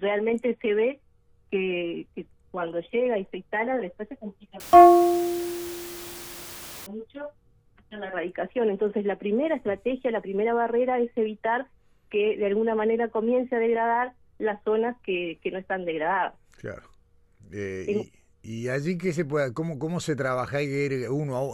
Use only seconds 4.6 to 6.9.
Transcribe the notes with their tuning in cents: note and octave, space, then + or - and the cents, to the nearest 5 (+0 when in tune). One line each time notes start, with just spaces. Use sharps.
F4 -10 F5 +0 C#6 -20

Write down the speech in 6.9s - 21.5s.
mucho hacer la erradicación. Entonces la primera estrategia, la primera barrera es evitar que de alguna manera comience a degradar las zonas que, que no están degradadas. Claro. Eh, y, y allí qué se puede, cómo, cómo se trabaja, que uno,